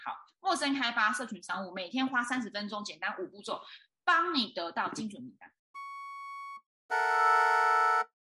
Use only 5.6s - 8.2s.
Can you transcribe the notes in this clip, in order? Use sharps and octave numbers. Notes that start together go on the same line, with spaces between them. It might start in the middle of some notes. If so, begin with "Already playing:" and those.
C#6
A4 A#4 E5 F#5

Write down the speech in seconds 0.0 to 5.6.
好，陌生开发社群商务，每天花三十分钟，简单五步骤，帮你得到精准名单。